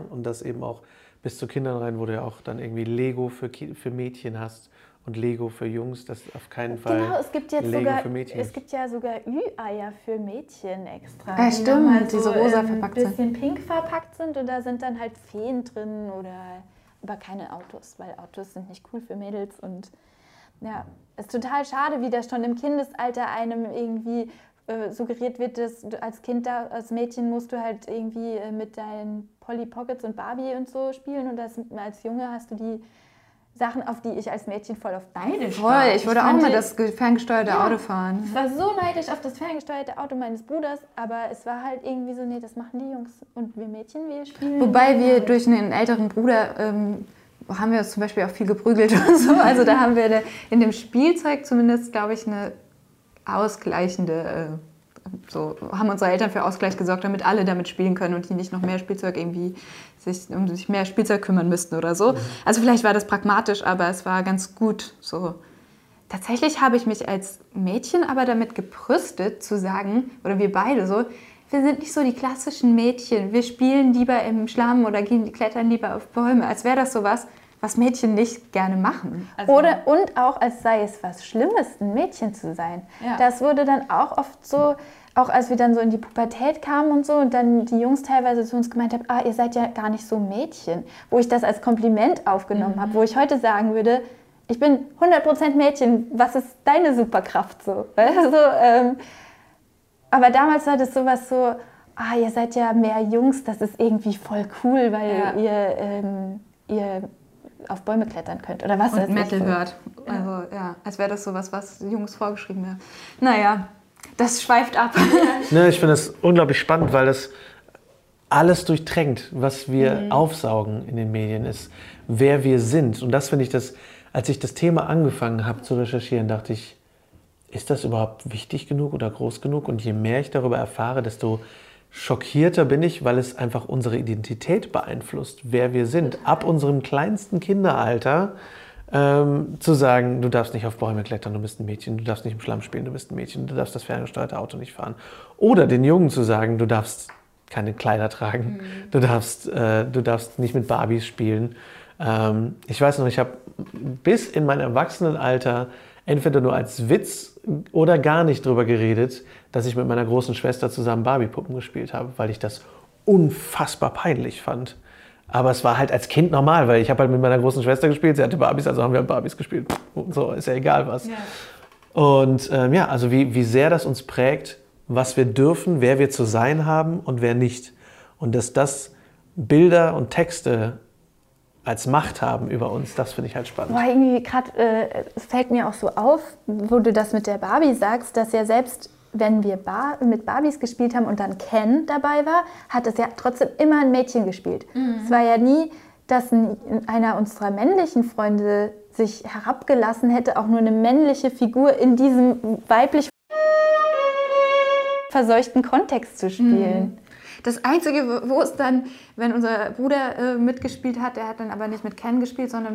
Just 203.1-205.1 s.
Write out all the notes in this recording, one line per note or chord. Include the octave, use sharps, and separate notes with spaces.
D#5
C#5
C#5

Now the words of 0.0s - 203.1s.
Ne? Und das eben auch bis zu Kindern rein, wo du ja auch dann irgendwie Lego für, für Mädchen hast und Lego für Jungs, das auf keinen Fall. Genau, es gibt jetzt Lego sogar, für Mädchen. es gibt ja sogar Ü-Eier für Mädchen extra. Ja, stimmt, halt so, diese rosa verpackt sind. Ein bisschen pink verpackt sind und da sind dann halt Feen drin oder aber keine Autos, weil Autos sind nicht cool für Mädels und ja, ist total schade, wie das schon im Kindesalter einem irgendwie äh, suggeriert wird, dass du als Kind da, als Mädchen musst du halt irgendwie äh, mit deinen Polly Pockets und Barbie und so spielen und das, als Junge hast du die Sachen, auf die ich als Mädchen voll auf neidisch war. Voll, ich wollte auch mal das ferngesteuerte ja, Auto fahren. Ich war so neidisch auf das ferngesteuerte Auto meines Bruders, aber es war halt irgendwie so, nee, das machen die Jungs und wir Mädchen, wir spielen. Wobei wir durch einen älteren Bruder ähm, haben wir uns zum Beispiel auch viel geprügelt und so. Also da haben wir in dem Spielzeug zumindest, glaube ich, eine ausgleichende, äh, so haben unsere Eltern für Ausgleich gesorgt, damit alle damit spielen können und die nicht noch mehr Spielzeug irgendwie sich um sich mehr Spielzeug kümmern müssten oder so. Mhm. Also vielleicht war das pragmatisch, aber es war ganz gut so. Tatsächlich habe ich mich als Mädchen aber damit gebrüstet zu sagen, oder wir beide so, wir sind nicht so die klassischen Mädchen. Wir spielen lieber im Schlamm oder gehen klettern lieber auf Bäume, als wäre das sowas, was Mädchen nicht gerne machen. Also Oder und auch als sei es was Schlimmes, ein Mädchen zu sein. Ja. Das wurde dann auch oft so, auch als wir dann so in die Pubertät kamen und so und dann die Jungs teilweise zu uns gemeint haben, ah, ihr seid ja gar nicht so Mädchen, wo ich das als Kompliment aufgenommen mhm. habe, wo ich heute sagen würde, ich bin 100% Mädchen, was ist deine Superkraft so? Also, ähm, aber damals war das sowas so, ah, ihr seid ja mehr Jungs, das ist irgendwie voll cool, weil ja. ihr, ähm, ihr auf Bäume klettern könnt oder was. Und Metal so. hört. Also ja, als wäre das sowas, was Jungs vorgeschrieben wäre. Naja, das schweift ab. ne, ich finde das unglaublich spannend, weil das alles durchdrängt, was wir mhm. aufsaugen in den Medien, ist, wer wir sind. Und das finde ich das, als ich das Thema angefangen habe zu recherchieren, dachte ich, ist das überhaupt wichtig genug oder groß genug? Und je mehr ich darüber erfahre, desto schockierter bin ich, weil es einfach unsere Identität beeinflusst, wer wir sind. Ab unserem kleinsten Kinderalter ähm, zu sagen, du darfst nicht auf Bäume klettern, du bist ein Mädchen, du darfst nicht im Schlamm spielen, du bist ein Mädchen, du darfst das ferngesteuerte Auto nicht fahren. Oder den Jungen zu sagen, du darfst keine Kleider tragen, mhm. du, darfst, äh, du darfst nicht mit Barbies spielen. Ähm, ich weiß noch, ich habe bis in mein Erwachsenenalter entweder nur als Witz oder gar nicht darüber geredet, dass ich mit meiner großen Schwester zusammen Barbie-Puppen gespielt habe, weil ich das unfassbar peinlich fand. Aber es war halt als Kind normal, weil ich habe halt mit meiner großen Schwester gespielt, sie hatte Barbies, also haben wir Barbies gespielt. So, ist ja egal was. Ja. Und ähm, ja, also wie, wie sehr das uns prägt, was wir dürfen, wer wir zu sein haben und wer nicht. Und dass das Bilder und Texte als Macht haben über uns, das finde ich halt spannend. Boah, irgendwie gerade, äh, es fällt mir auch so auf, wo du das mit der Barbie sagst, dass ja selbst wenn wir Bar mit Barbies gespielt haben und dann Ken dabei war, hat es ja trotzdem immer ein Mädchen gespielt. Mhm. Es war ja nie, dass ein, einer unserer männlichen Freunde sich herabgelassen hätte, auch nur eine männliche Figur in diesem weiblich